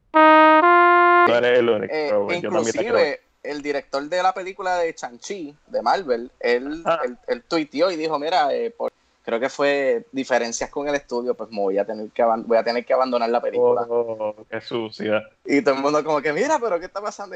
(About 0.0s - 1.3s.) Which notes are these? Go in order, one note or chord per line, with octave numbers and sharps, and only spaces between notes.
D#4
F4